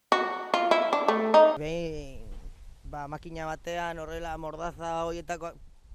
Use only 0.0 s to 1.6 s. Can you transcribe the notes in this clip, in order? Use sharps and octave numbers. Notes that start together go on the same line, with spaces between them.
F#4
F4
E4
D4
A3
D#4